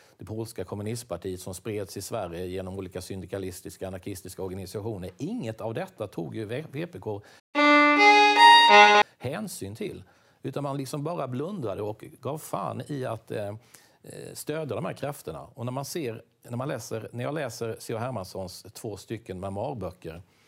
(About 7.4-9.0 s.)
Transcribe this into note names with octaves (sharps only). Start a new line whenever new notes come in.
D4
G#4
A#5
G#3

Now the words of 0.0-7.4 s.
det polska kommunistpartiet som spreds i Sverige genom olika syndikalistiska anarkistiska organisationer. Inget av detta tog ju VPK